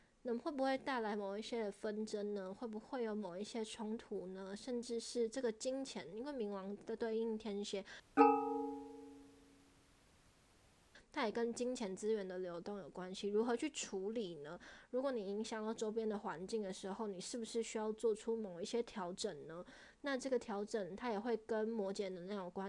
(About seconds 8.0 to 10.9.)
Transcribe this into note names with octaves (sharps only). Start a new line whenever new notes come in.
C#4 A4 A#4 G#5 A#5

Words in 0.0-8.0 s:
那会不会带来某一些的纷争呢？会不会有某一些冲突呢？甚至是这个金钱，因为冥王的对应天蝎，